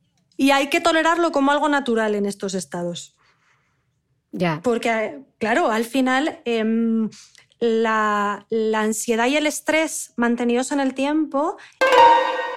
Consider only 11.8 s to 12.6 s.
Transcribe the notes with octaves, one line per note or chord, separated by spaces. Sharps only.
C5
C#5
B4
A#5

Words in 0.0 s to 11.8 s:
Y hay que tolerarlo como algo natural en estos estados. Ya. Porque, claro, al final em, la, la ansiedad y el estrés mantenidos en el tiempo